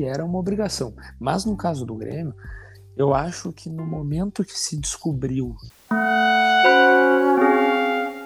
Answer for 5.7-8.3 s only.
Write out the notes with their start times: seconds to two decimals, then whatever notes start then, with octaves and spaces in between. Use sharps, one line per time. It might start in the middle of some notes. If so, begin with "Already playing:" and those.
5.91 A3 F#5
6.64 C#4 F#4 C5 B5 F#6
7.37 C4 G#4 F5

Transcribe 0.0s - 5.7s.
era uma obrigação. Mas no caso do Grêmio, eu acho que no momento que se descobriu